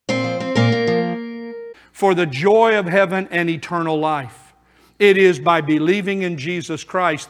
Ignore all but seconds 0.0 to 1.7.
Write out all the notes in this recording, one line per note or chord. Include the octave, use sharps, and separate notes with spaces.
A#2 C4 C5
F3
C4
A#2 A#3 A#4
A#2
F3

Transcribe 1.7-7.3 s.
for the joy of heaven and eternal life. It is by believing in Jesus Christ.